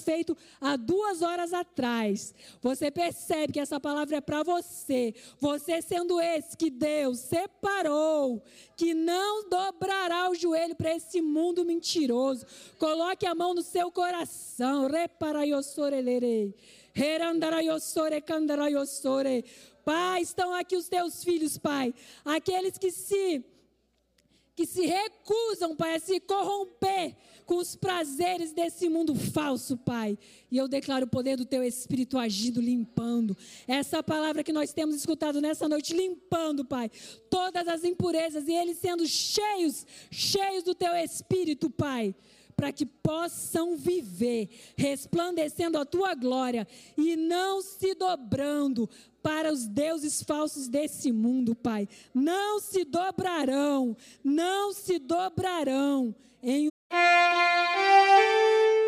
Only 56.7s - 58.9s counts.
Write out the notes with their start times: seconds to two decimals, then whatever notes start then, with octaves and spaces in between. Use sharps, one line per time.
56.92 F4
57.33 F4
57.75 G4
58.17 A4